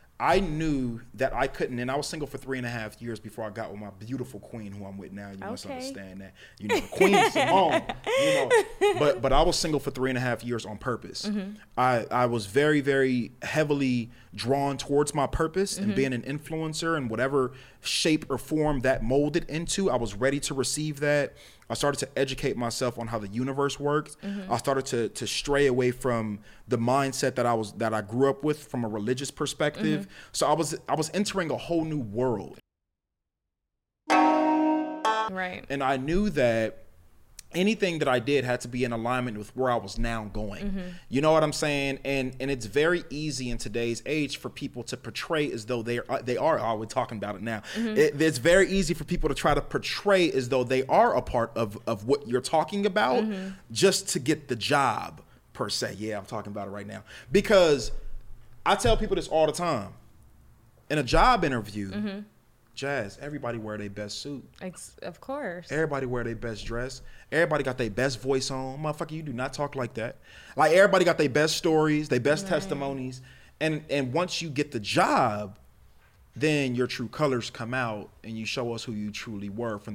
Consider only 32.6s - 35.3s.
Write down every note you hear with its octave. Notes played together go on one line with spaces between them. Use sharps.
C3 F#3 D#4
A3